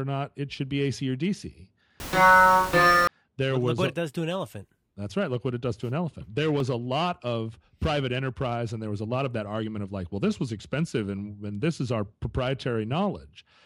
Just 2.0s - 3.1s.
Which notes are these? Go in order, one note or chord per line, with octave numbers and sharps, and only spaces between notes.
F#3
F3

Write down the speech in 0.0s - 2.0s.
or not it should be AC or DC.